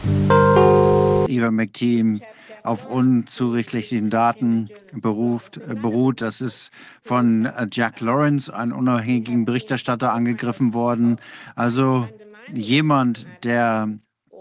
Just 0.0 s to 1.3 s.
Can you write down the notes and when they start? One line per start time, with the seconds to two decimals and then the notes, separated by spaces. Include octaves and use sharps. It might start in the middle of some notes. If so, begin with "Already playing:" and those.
0.04 G2 D3 G3
0.30 A#4 C5
0.56 F#4 G#4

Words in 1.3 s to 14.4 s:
Ivermectin auf unzurechtlichen Daten beruft, äh, beruht. Das ist von Jack Lawrence, einem unabhängigen Berichterstatter, angegriffen worden. Also jemand, der